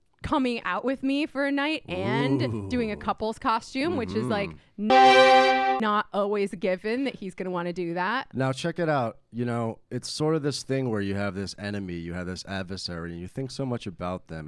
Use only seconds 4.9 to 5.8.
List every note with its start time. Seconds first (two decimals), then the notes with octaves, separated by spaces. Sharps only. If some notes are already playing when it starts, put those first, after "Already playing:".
Already playing: C4 G4
5.03 G5